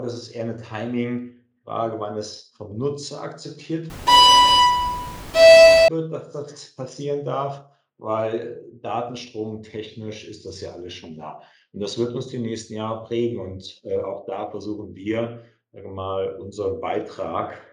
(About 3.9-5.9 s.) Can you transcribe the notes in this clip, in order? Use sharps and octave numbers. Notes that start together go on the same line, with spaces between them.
B5
E5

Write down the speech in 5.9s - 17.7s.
wird, dass das passieren darf, weil Datenstrom technisch ist das ja alles schon da. Und das wird uns die nächsten Jahre prägen. Und äh, auch da versuchen wir, mal, unseren Beitrag